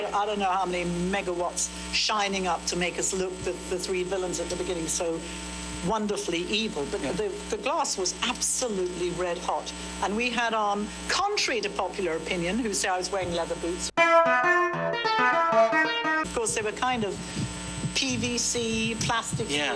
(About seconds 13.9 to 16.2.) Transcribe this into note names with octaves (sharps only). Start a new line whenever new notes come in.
E4
B3
F4
E2
A#4
A4
B3
E4
A3
D#4
A#4
D#4